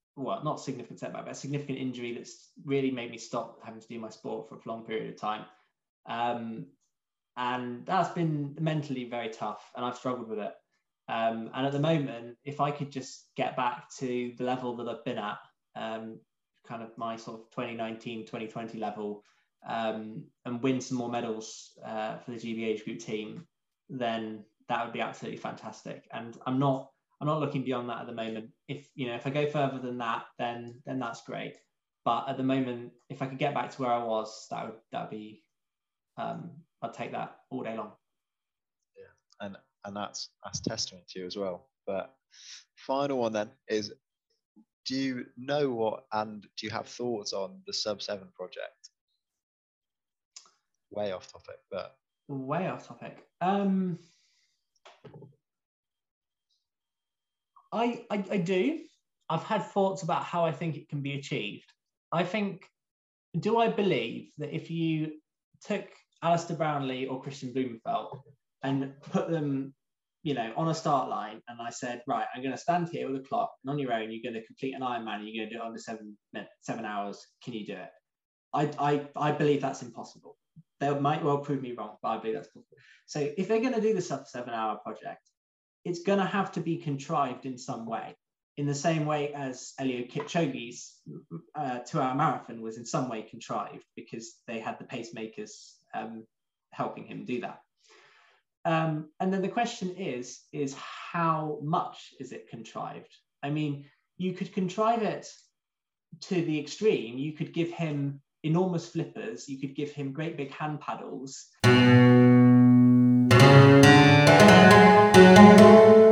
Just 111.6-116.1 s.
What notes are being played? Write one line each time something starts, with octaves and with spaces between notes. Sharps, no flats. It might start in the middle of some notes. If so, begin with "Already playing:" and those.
B2
B2
C#3
D3
E3
G#3
F#3
G#3
F#3
G#3
A3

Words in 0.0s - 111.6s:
well, not significant setback, but a significant injury that's really made me stop having to do my sport for a long period of time. Um, and that's been mentally very tough, and I've struggled with it. Um, and at the moment, if I could just get back to the level that I've been at, um, kind of my sort of 2019 2020 level um, and win some more medals uh, for the GBH group team, then that would be absolutely fantastic. And I'm not I'm not looking beyond that at the moment. If you know if I go further than that, then then that's great. But at the moment, if I could get back to where I was, that would that would be um, I'd take that all day long. Yeah, and and that's that's testament to you as well. But final one then is do you know what and do you have thoughts on the sub seven project? Way off topic, but way off topic. Um, I, I I do. I've had thoughts about how I think it can be achieved. I think, do I believe that if you took Alistair Brownlee or Kristian Blummenfelt and put them you know, on a start line, and I said, right, I'm going to stand here with a clock, and on your own, you're going to complete an Ironman, and you're going to do it under seven seven hours. Can you do it? I, I, I believe that's impossible. They might well prove me wrong, but I believe that's possible. So if they're going to do the sub seven hour project, it's going to have to be contrived in some way, in the same way as Eliud Kipchoge's uh, two hour marathon was in some way contrived because they had the pacemakers um, helping him do that. Um, and then the question is, is how much is it contrived? I mean, you could contrive it to the extreme. You could give him enormous flippers. You could give him great big hand paddles.